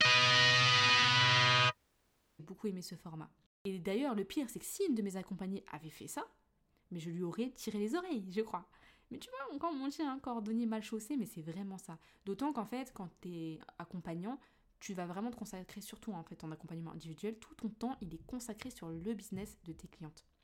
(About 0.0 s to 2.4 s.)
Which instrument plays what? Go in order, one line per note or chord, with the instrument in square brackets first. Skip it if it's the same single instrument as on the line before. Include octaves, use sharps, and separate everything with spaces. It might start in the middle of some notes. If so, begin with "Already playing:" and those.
[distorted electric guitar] B4 D#5